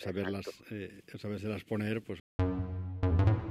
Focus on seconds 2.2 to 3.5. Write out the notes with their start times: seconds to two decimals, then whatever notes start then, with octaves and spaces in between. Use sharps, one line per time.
2.39 F#2
3.03 F#2
3.11 E2
3.19 G2
3.27 A2